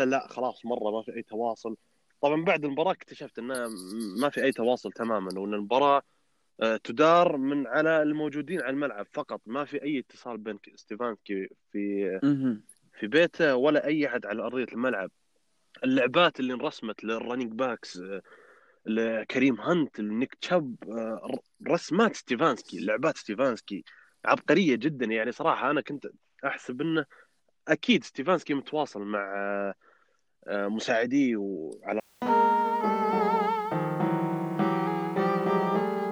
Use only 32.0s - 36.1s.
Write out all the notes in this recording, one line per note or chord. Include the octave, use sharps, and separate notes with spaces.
B3
G#3 A#3 A#4
G3 A3 A4
F#3 G#3
D#3 F3
E3 F#3
E3 F#3 G4
G#4
F3 G3 G4
F#3 G#3 G4
G3 A3 G#4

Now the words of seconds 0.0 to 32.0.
لا. خلاص مرة ما في أي تواصل. طبعا بعد المباراة اكتشفت إنه ما في أي تواصل تماما وإن المباراة آه، تدار من على الموجودين على الملعب فقط. ما في أي اتصال بين ستيفانسكي في. في بيته ولا أي أحد على أرضية الملعب. اللعبات اللي انرسمت لل running backs آه، لكريم هانت لنيك تشاب آه، رسمات ستيفانسكي لعبات ستيفانسكي عبقرية جدا. يعني صراحة أنا كنت أحسب إنه أكيد ستيفانسكي متواصل مع آه، مساعديه وعلى